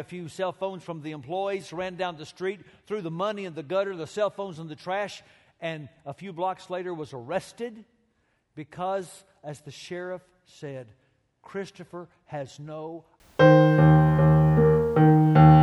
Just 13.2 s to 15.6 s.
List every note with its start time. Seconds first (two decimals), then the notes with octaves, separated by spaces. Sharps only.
13.39 D#3 C5
13.78 D#2
14.18 D#2
14.57 A#3
14.96 D#3
15.35 D#2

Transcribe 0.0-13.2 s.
few cell phones from the employees, ran down the street, threw the money in the gutter, the cell phones in the trash, and a few blocks later was arrested because, as the sheriff said, Christopher has no